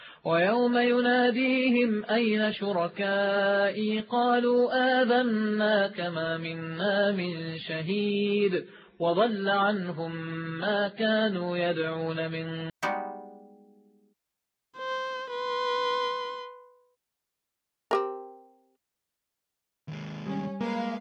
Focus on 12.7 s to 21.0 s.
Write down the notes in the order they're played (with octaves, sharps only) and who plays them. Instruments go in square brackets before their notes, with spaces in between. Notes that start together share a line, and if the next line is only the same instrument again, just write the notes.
[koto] G3 G#3 B3 D#4 F#4 G4
[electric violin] C5
B4 C6
[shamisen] C4 G4 A#4
[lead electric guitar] D#2 G#3
[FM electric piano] G3 [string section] C#4
[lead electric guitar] G#3 [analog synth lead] A#3 [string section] B4 F5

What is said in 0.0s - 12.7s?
ويوم يناديهم أين شركائي؟ قالوا آذنا كما منا من شهيد وضل عنهم ما كانوا يدعون من